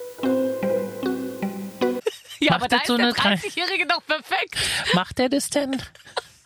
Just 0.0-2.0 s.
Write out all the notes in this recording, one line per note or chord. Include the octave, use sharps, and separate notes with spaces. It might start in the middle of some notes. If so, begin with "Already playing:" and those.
Already playing: B4
B4
C4 F#4 C5
G3 C5
B4
C5
C4 F#4
G3
B3 F#4 B4